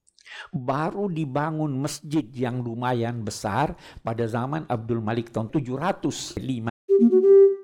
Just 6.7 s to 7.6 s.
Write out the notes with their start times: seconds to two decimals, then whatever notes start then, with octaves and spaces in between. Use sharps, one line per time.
6.89 G4
7.00 A#3
7.11 F#4
7.22 G4